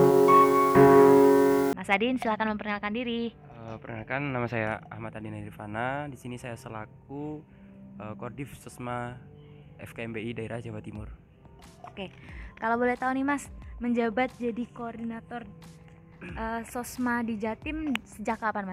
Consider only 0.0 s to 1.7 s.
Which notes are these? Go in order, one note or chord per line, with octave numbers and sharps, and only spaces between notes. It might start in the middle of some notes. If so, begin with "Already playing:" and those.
Already playing: C#3 F#3
C#6
C#3 F#3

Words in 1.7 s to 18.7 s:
Mas Adin silahkan memperkenalkan diri Uh, perkenalkan nama saya Ahmad Adina Irfana. Di sini saya selaku uh, Kordiv Sosma FKMBI daerah Jawa Timur. Oke, kalau boleh tahu nih Mas menjabat jadi koordinator uh, Sosma di Jatim sejak kapan